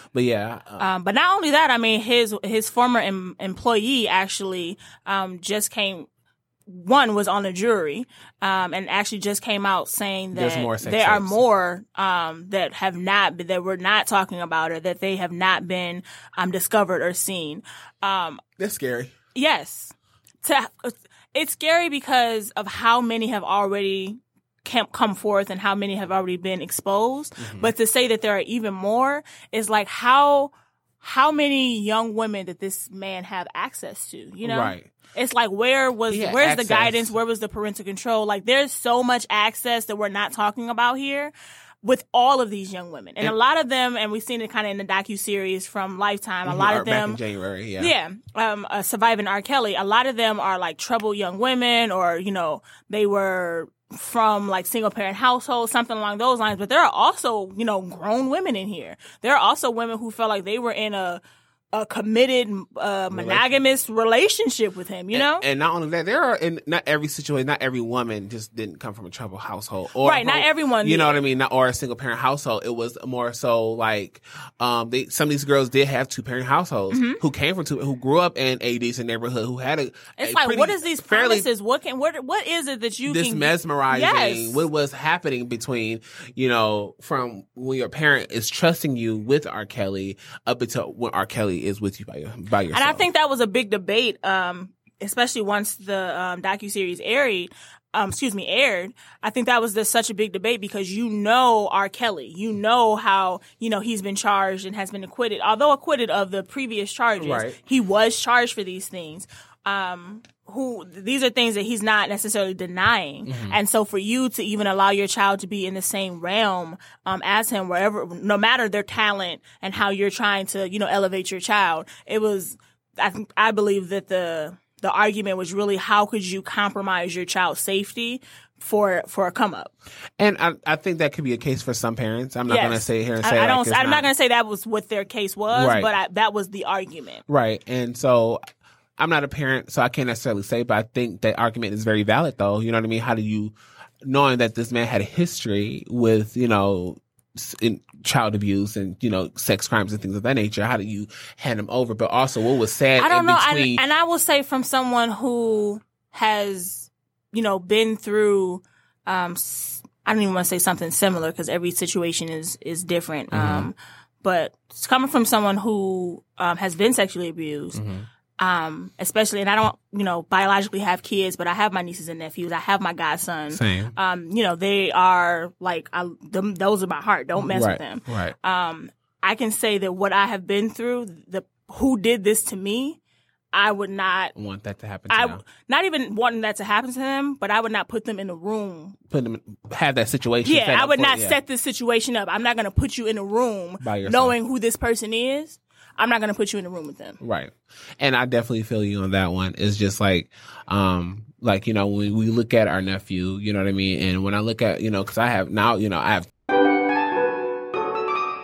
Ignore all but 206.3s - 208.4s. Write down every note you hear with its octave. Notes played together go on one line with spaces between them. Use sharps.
D4 G4 B4 G5
F#5
G#5
A5
F#4 B4
F#4 A4 C#5 D#6
E6
D6
D#6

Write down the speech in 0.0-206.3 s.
but yeah, uh, Um, but not only that, I mean, his his former em- employee actually um, just came. One was on the jury, um, and actually just came out saying that there are more um, that have not been, that we're not talking about, or that they have not been um, discovered or seen. Um, that's scary. Yes. To, it's scary because of how many have already come, come forth and how many have already been exposed. Mm-hmm. But to say that there are even more is like how, how many young women did this man have access to, you know? Right. It's like where was He where's access. the guidance? Where was the parental control? Like there's so much access that we're not talking about here with all of these young women. And, a lot of them and we've seen it kind of in the docu series from Lifetime. A lot Or of them January, yeah, yeah, um, uh, surviving R. Kelly. A lot of them are like troubled young women, or you know, they were from like single parent households, something along those lines. But there are also, you know, grown women in here. There are also women who felt like they were in a a committed uh, monogamous relationship with him. You know, And, and not only that, there are in not every situation, not every woman just didn't come from a troubled household, or Right, not everyone You know what I mean? Not or a single parent household. It was more so like, um, they, some of these girls did have two parent households who came from two, who grew up in a decent neighborhood, who had a. Mm-hmm. it's a like pretty- what is these fairly promises? What can what what is it that you this can mesmerizing Yes. what was happening between you know from when your parent is trusting you with R. Kelly up until when R. Kelly is with you by your, by yourself. And I think that was a big debate, um, especially once the um, docu series aired. Um, excuse me, aired. I think that was just such a big debate because you know R. Kelly, you know how you know he's been charged and has been acquitted. Although acquitted of the previous charges, Right. he was charged for these things. Um, who these are things that he's not necessarily denying, Mm-hmm. and so for you to even allow your child to be in the same realm um, as him, wherever, no matter their talent and how you're trying to you know elevate your child, it was I think I believe that the the argument was really how could you compromise your child's safety for for a come up. and I, I think that could be a case for some parents. I'm not Yes. going to sit here and say I, like don't. I'm not, going to say that was what their case was, Right. but I, that was the argument. Right. And so I'm not a parent, so I can't necessarily say, but I think that argument is very valid though. You know what I mean? How do you, knowing that this man had a history with, you know, child abuse and, you know, sex crimes and things of that nature, how do you hand him over? But also what was said I don't know, between. and, and I will say from someone who has, you know, been through. Um, I don't even want to say something similar because every situation is is different. Mm-hmm. Um, but it's coming from someone who um, has been sexually abused. Mm-hmm. Um, especially, and I don't, you know, biologically have kids, but I have my nieces and nephews. I have my godson. Same. Um, you know, they are like, I, them, those are my heart. Don't mess right. with them. Right. Um, I can say that what I have been through, the who did this to me, I would not. Want that to happen to I them. not even wanting that to happen to them, but I would not put them in a room. Put them, have that situation. Yeah, I would not yeah. set this situation up. I'm not going to put you in a room By knowing who this person is. I'm not going to put you in a room with them. Right. And I definitely feel you on that one. It's just like, um, like, you know, when we look at our nephew, you know what I mean? And when I look at, you know, cause I have now, you know, I have